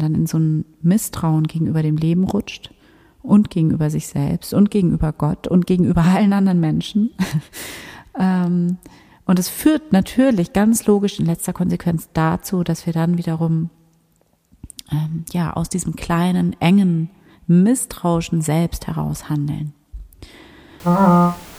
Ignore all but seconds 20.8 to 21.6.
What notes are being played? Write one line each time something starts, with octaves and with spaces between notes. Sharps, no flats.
F3
G3
F3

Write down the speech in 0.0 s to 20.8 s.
dann in so ein Misstrauen gegenüber dem Leben rutscht und gegenüber sich selbst und gegenüber Gott und gegenüber allen anderen Menschen. Ähm, und es führt natürlich ganz logisch in letzter Konsequenz dazu, dass wir dann wiederum ähm, ja aus diesem kleinen, engen, misstrauischen Selbst heraus handeln.